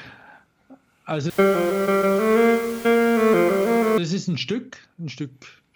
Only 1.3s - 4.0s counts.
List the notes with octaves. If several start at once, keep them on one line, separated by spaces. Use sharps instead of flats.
G3
F3
G3
G3
G3
A3
A#3
A#3
A3
F3
G3
A#3
A3